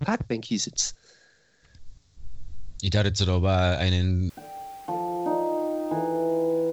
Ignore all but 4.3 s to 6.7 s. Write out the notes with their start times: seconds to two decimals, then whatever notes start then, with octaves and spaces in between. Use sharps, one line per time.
4.37 G5
4.88 F3
5.26 D#4
5.91 E3